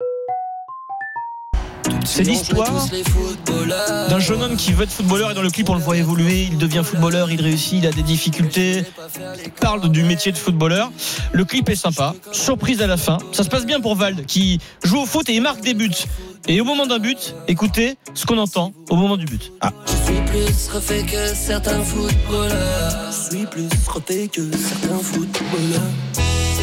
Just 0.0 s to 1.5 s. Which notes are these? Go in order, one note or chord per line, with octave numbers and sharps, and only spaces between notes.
B4
F#5
C6
G5
A6
A#5